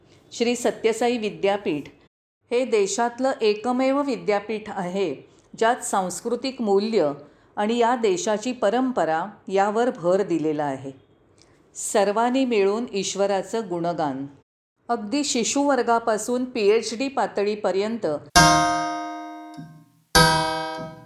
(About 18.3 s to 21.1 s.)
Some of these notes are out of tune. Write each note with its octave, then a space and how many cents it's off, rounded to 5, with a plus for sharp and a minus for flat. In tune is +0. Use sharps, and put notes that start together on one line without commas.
D#4 +0 C5 +25 F5 +0
D#4 +40 G4 +0 B4 +0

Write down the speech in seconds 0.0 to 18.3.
श्री सत्यसाई विद्यापीठ हे देशातलं एकमेव विद्यापीठ आहे ज्यात सांस्कृतिक मूल्य आणि या देशाची परंपरा यावर भर दिलेला आहे. सर्वांनी मिळून ईश्वराचं गुणगान. अगदी शिशुवर्गापासून पी एच डी पातळीपर्यंत